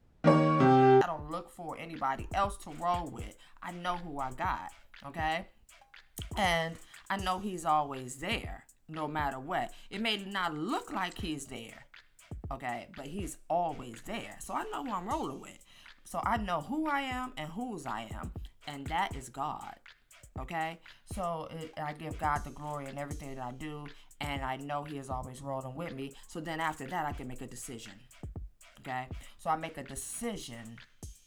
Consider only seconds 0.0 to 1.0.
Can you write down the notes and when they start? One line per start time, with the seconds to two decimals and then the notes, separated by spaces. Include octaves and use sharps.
0.24 D#3 A#3 C#5
0.60 C3 G4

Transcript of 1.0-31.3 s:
I don't look for anybody else to roll with. I know who I got. Okay. And I know He's always there no matter what. It may not look like He's there. Okay. But He's always there. So I know who I'm rolling with. So I know who I am and whose I am. And that is God. Okay, so it, I give God the glory in everything that I do, and I know He is always rolling with me. So then after that, I can make a decision. Okay, so I make a decision